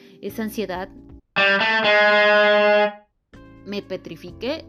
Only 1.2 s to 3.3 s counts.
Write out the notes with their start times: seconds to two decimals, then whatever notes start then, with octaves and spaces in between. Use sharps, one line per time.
1.38 G3
1.61 A3
1.84 G#3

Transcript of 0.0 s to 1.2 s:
esa ansiedad